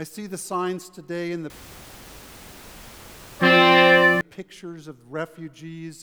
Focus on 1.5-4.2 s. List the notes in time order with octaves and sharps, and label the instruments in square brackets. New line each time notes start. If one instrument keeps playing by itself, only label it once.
[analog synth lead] F3 [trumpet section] C4 [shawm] D5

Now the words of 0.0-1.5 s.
see the signs today in the